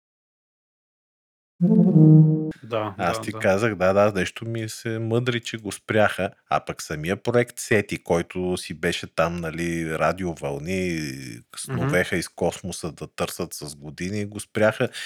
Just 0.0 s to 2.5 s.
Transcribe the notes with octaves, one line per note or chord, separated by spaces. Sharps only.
F3
A3
F3
F#3
D#3